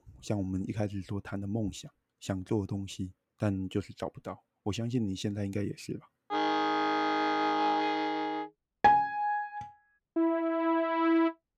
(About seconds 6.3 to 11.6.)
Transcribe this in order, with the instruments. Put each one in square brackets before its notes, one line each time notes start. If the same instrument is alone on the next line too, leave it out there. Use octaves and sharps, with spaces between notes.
[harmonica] D#3 G#4
[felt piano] G#5
[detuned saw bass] E4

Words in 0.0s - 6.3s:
像我们一开始所谈的梦想、想做的东西，但就是找不到。我相信你现在应该也是吧？